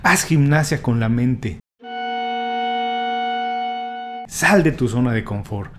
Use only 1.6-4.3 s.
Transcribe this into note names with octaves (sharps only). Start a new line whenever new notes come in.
A#3 F#5